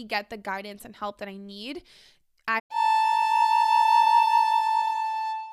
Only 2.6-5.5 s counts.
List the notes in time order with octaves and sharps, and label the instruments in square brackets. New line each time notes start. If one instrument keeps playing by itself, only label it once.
[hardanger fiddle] A5 [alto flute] A#5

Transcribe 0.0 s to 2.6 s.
get the guidance and help that I need, I